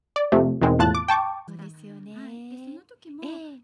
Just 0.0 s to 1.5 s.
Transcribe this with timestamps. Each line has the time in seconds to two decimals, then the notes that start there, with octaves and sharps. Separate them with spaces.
0.16 D5
0.32 F2 C3 F3 A3
0.61 E2 B2 D#3 G#3 C4
0.79 E2 A2 F4 A5 F#6 A6
0.95 D6
1.08 G5 A5 C#6 D6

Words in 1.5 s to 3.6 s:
そうですよね。はい、でその時も、ええ。